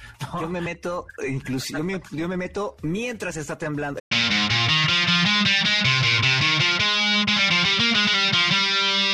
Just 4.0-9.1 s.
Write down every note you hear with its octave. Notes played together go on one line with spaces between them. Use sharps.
A#2
G#2
A#2
D#3
F3
F3
G#3
G3
G#3
C3
A#2
C3
D#3
F3
G#3
G#3
G3
F3
G3
A#3
G#3
G#3
G3
F3
G3